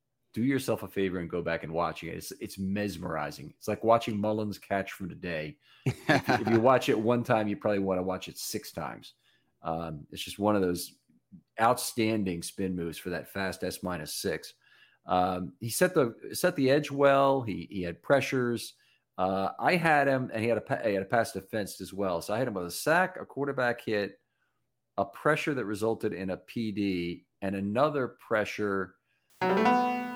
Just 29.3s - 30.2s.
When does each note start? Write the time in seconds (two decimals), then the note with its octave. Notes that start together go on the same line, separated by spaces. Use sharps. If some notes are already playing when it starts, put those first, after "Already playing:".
29.42 F#3
29.49 G3
29.57 A3
29.65 B3